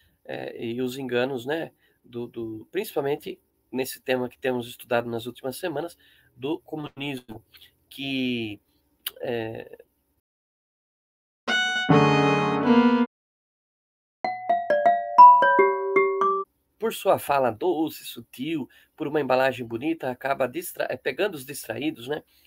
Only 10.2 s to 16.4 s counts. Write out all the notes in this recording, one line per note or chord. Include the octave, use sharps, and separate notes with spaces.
F#5
F#2 D3 A3 G#4 D#5
A#3 B3
F#5
F5
D5
F5
B5
C#5
G4
G4
D6